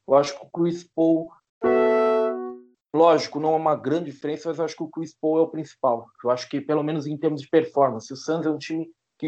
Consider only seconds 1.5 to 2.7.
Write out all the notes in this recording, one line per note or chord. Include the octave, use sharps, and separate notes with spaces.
B3 F#4 A4 E5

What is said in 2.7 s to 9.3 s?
lógico, não é uma grande diferença, mas eu acho que o Chris Paul é o principal. Eu acho que, pelo menos em termos de performance, o Suns é um time que